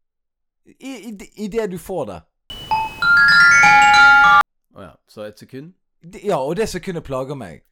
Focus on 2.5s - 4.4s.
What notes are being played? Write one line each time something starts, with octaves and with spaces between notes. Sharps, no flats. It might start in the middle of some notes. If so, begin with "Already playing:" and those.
Already playing: F#7
A5
F6
G#6
F6 A6
B6
C#7
G#5 D7
F7
F6 D7
D6